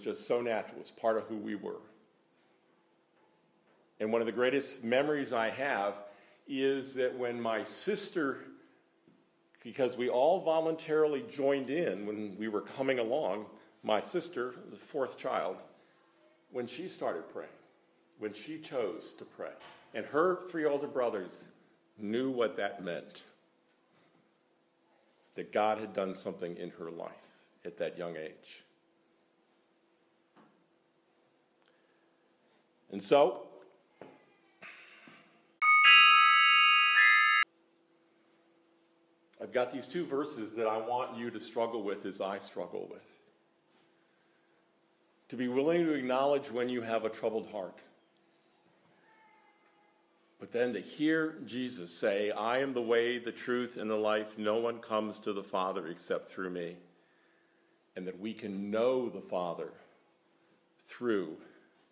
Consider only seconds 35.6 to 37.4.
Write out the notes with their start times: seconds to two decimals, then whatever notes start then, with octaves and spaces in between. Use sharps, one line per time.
35.62 D#6 C#7
35.84 E6 G#6 B6 D#7 F7
36.11 E6
36.95 G#6 A6 B6 C7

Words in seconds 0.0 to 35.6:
just so natural. It was part of who we were. And one of the greatest memories I have is that when my sister, because we all voluntarily joined in when we were coming along, my sister, the fourth child, when she started praying, when she chose to pray, and her three older brothers knew what that meant that God had done something in her life at that young age. And so,